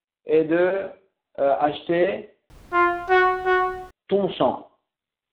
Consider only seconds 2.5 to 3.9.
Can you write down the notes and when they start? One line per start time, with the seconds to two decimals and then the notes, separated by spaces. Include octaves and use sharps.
2.73 F4
3.09 F#4
3.45 F#4